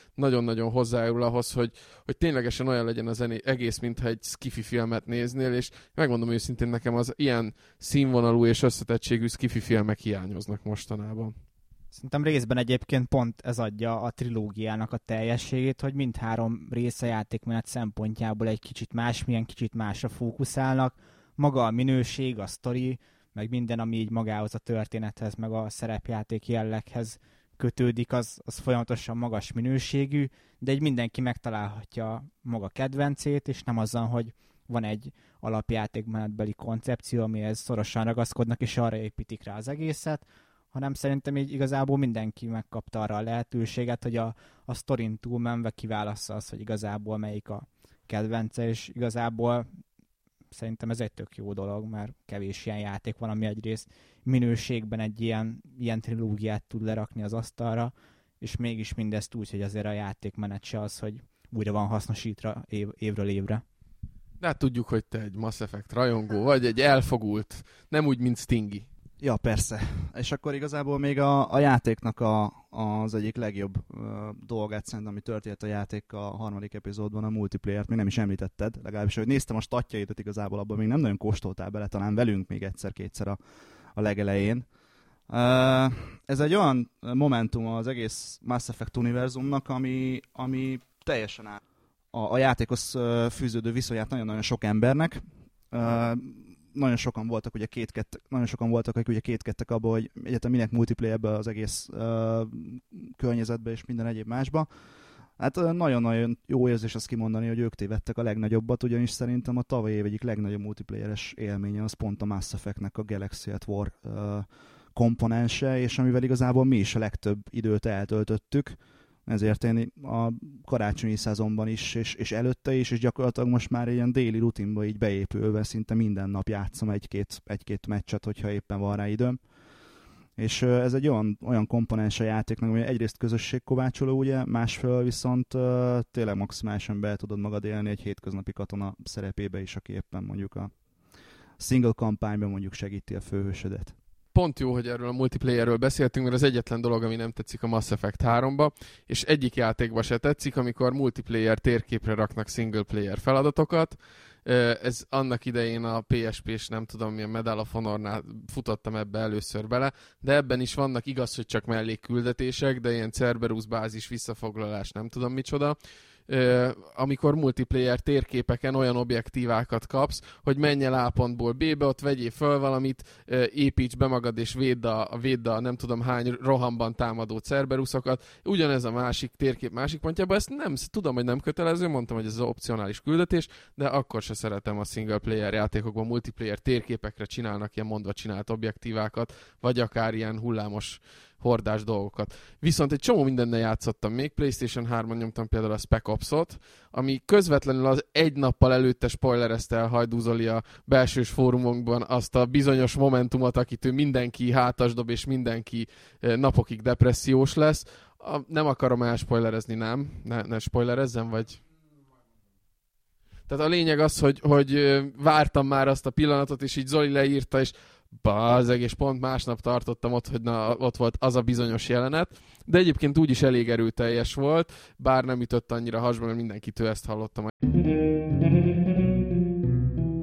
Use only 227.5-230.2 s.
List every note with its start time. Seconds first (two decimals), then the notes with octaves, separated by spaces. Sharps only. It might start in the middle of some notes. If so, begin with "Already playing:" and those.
227.62 D3 B3
227.66 D2
227.74 F3
227.85 D#3
228.30 F#2 C#3
228.41 E3
228.52 F3
228.63 F3
228.74 F3
228.86 F#3
228.96 C2 B2 F#3
229.31 F3
229.63 C2 B2
229.98 E3